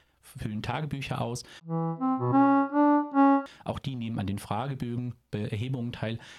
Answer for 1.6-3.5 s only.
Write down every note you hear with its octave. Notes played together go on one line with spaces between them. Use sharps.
E3
C4
B2
C#4
D4
C#4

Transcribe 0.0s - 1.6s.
füllen Tagebücher aus,